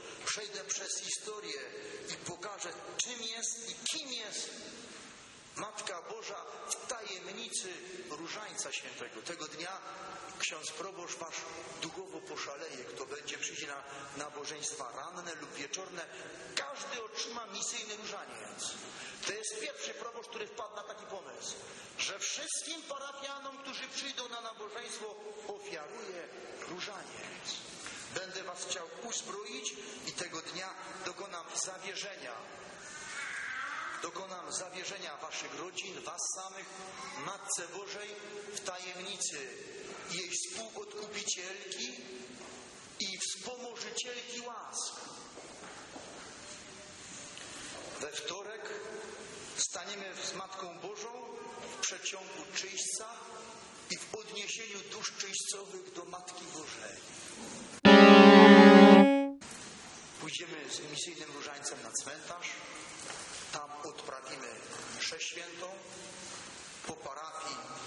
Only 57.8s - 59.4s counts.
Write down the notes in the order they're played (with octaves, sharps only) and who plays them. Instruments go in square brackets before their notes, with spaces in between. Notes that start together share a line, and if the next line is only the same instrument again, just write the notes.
[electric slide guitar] G3 [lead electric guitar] G#3 [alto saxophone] C#4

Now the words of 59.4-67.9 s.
Pójdziemy z misyjnym różańcem na cmentarz, tam odprawimy mszę świętą. Po parafii